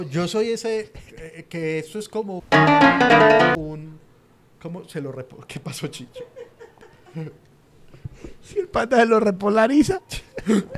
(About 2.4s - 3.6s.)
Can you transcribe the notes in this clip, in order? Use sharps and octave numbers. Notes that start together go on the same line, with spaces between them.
F#2 D#3 C#4
D4
A#2 F3 C#4
B3
G2 D#3 A#3
A3
A#3
D3 F3 B3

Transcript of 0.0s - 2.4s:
yo soy ese eh, que esto es como